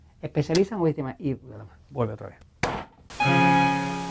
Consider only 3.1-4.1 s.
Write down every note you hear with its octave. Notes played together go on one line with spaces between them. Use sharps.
C#3 F3 G#5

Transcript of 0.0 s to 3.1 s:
especialista en víctimas y vuelve otra vez.